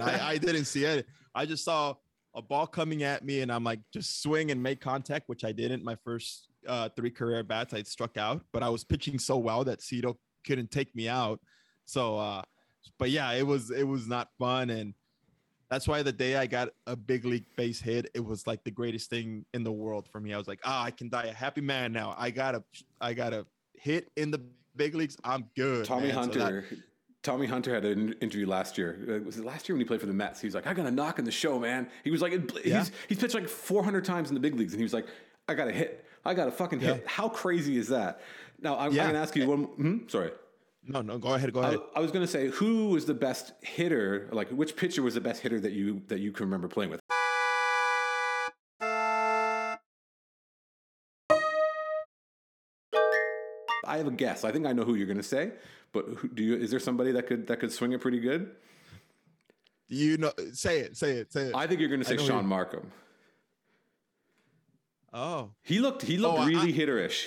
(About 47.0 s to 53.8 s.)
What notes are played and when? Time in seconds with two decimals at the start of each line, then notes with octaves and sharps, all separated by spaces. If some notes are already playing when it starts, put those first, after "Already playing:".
47.10 B4 G#5 B5 D6
48.81 A3 A4 F5 A5
51.30 D#5
52.93 A4 B4 D#5 G#5 D6 G6
53.12 A6 A#6 C7
53.68 A#5 D6 A#6 C7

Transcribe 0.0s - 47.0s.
I, I didn't see it. I just saw a ball coming at me, and I'm like, just swing and make contact, which I didn't. My first uh, three career bats, I struck out, but I was pitching so well that Cito couldn't take me out. So, uh, but yeah, it was it was not fun, and that's why the day I got a big league base hit, it was like the greatest thing in the world for me. I was like, ah, I can die a happy man now. I got a I got a hit in the big leagues. I'm good. Tommy man. So that- Hunter. Tommy Hunter had an interview last year. Uh, Was it last year when he played for the Mets? He was like, "I got a knock in the show, man." He was like, he's, Yeah. "He's pitched like 400 times in the big leagues," and he was like, "I got a hit. I got a fucking hit." Yeah. How crazy is that? Now I'm, Yeah. I'm going to ask you one. Hmm? Sorry. No, no, go ahead, go I, ahead. I was going to say who was the best hitter? Like which pitcher was the best hitter that you that you can remember playing with?